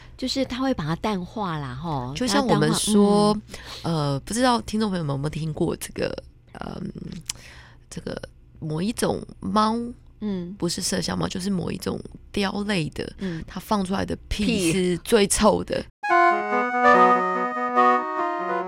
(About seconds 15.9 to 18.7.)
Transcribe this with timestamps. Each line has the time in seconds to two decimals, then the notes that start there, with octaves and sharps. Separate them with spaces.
16.04 G#5
16.10 F4 F#5
16.31 G#3
16.52 B3
16.73 B3
16.84 D5
16.93 F#3 D#5
17.14 F#3
17.35 B3
17.55 B3
17.76 F#4 D#5
17.97 D#4
18.18 F4
18.39 F#3
18.48 B4